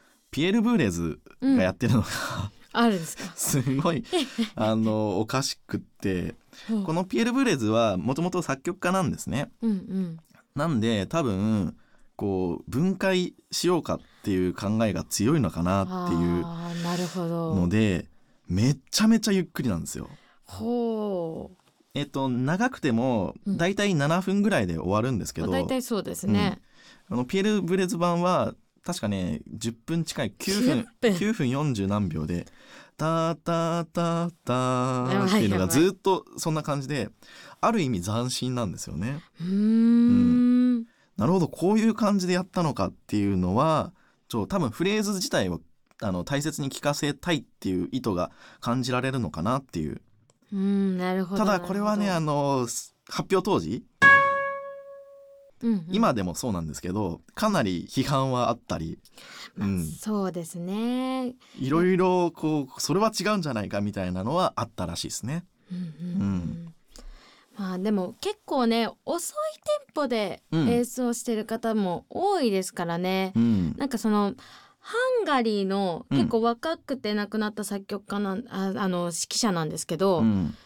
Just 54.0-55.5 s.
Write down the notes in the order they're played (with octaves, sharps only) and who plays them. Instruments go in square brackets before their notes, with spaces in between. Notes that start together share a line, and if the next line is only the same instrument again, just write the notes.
[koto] C#5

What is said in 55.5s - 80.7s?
うんうん今でもそうなんですけどかなり批判はあったり、うん、そうですね。いろいろこうそれは違うんじゃないかみたいなのはあったらしいですね。うんうんううんんまあでも結構ね遅いテンポでうん演奏してる方も多いですからね。うん。なんかそのハンガリーのうん結構若くて亡くなった作曲家なん、ああの指揮者なんですけど、うん。